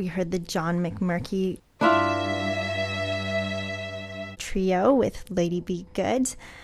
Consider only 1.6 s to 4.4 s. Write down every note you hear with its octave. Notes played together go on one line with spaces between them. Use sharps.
G2 D4 E4 F4 E5